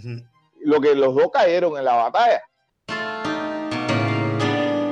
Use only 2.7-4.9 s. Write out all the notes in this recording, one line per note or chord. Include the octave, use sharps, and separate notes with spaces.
A3 F4 A4
D#4 G4
B2 A#3
A2 C#3 A#3
F5
G3 B3 D4 G#4